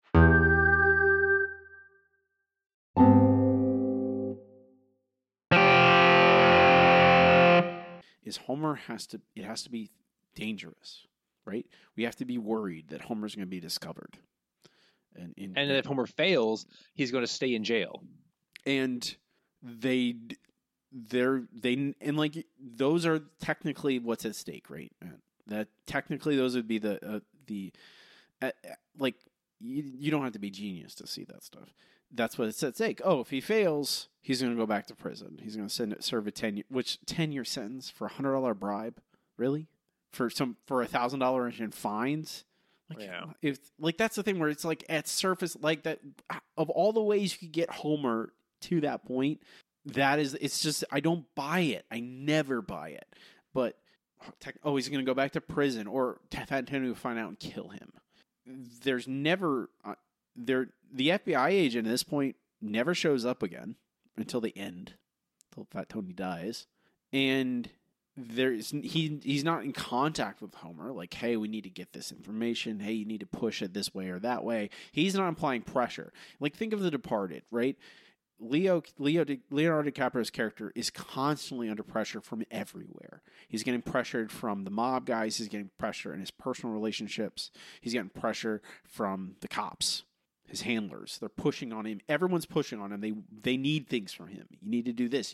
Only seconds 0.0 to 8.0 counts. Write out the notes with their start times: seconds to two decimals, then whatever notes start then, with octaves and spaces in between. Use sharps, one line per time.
0.15 E2 G4 G6
2.97 G#2 B3 C4 G4 A5
5.52 F3 G4